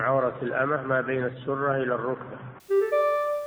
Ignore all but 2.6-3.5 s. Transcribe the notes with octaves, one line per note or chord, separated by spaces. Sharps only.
G4
A4
D5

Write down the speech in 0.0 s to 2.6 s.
عورة الأمة ما بين السرة إلى الركبة